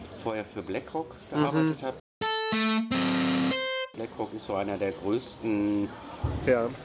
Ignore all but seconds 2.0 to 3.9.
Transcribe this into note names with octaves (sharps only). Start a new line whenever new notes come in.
A4
A3
F#3 C4
C5